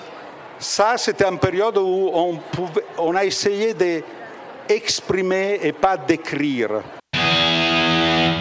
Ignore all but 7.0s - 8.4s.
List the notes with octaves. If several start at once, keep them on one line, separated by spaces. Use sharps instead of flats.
E2 G#4